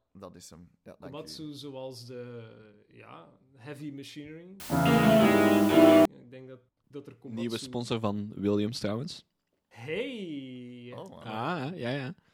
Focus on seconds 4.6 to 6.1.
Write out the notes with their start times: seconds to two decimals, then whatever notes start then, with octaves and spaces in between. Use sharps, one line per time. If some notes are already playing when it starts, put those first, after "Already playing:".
4.70 E2 C#3 E3
4.87 A#3
4.95 G#3
5.03 A3
5.20 G#2 D#3 G3 G#3 B3 E4
5.70 G#2 D#3 E3 G3 B3 E4
5.87 E3